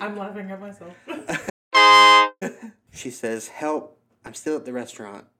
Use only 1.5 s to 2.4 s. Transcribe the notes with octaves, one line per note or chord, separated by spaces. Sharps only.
D#4 G#4 C5 C6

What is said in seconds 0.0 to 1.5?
I'm laughing at myself.